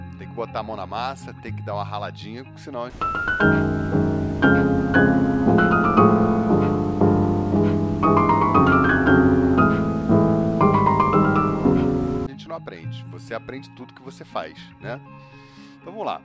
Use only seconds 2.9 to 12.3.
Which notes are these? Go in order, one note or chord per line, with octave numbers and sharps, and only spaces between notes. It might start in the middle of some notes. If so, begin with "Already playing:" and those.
E6
F6
F#6
F#2 D#3 G#3 F6 G6
F#2 D#3 G#3
F2 C#3 F3 G#3 F6 G6
F2 C#3 F3 G#3 F#6 G#6
A2 F3 G#3
E6 F#6
D#6 F6
D6 E6
A2 F3 G#3 C#6 D#6
G2 D3 F3 G#3
G2 D3 F3 G#3
G2 E3 G#3
G2 E3 G#3 C#6 D#6
C6 D6
A#5 C6
B5 C#6
F2 C#3 F#3 C#6 D#6
F6
D6 E6
G6
F#6 G#6
F2 C#3 F#3 F6 G6
A2 E3 G#3 D#6 F6
A2 E3 G#3
G#2 D#3 G3 C6 D6
B5 C#6
A#5 C6
C6 D6
G#2 D#3 G3 E6
F6
D6 E6
E2 C#3 F#3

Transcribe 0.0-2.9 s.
Tem que botar a mão na massa, tem que dar uma raladinha, porque senão a